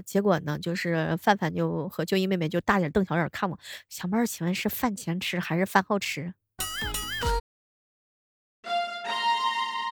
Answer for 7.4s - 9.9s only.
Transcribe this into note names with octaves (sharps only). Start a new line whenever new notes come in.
F5
A#5 C6